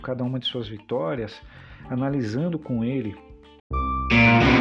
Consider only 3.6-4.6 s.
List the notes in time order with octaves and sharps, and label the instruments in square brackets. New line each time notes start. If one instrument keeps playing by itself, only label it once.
[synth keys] C2 D6
[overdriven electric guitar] A#2
[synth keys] G#2 F#6
[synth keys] C2 C#4 [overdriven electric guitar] C3 B3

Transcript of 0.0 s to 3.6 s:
cada uma de suas vitórias, analisando com ele